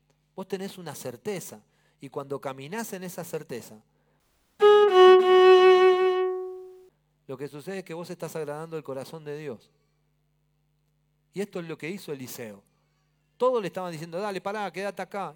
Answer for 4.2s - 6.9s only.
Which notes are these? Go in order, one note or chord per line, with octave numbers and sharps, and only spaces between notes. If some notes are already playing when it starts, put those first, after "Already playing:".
G#4
F#4
F#4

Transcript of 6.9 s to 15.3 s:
lo que sucede es que vos estás agradando el corazón de Dios. Y esto es lo que hizo Eliseo. Todos le estaban diciendo, dale, pará, quédate acá.